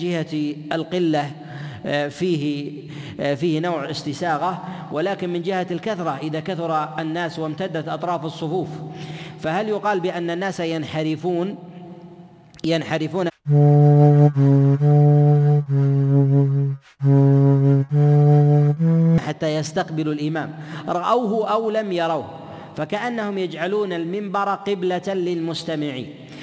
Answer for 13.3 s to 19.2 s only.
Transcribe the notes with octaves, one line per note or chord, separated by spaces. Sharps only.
D3
C#3
D3
C#3
C#3
D3
E3